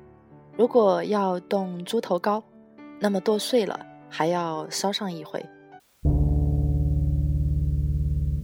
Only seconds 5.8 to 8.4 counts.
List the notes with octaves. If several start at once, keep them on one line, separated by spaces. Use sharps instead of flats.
A1 D2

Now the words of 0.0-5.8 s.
如果要冻猪头膏，那么剁碎了还要烧上一回。